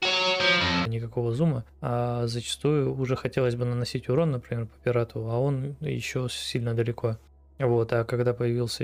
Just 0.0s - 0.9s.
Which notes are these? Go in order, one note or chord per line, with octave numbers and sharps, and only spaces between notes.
F#4 C#5
F3
F2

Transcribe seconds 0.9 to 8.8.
никакого зума, а зачастую уже хотелось бы наносить урон, например, по пирату, а он еще сильно далеко. Вот, а когда появился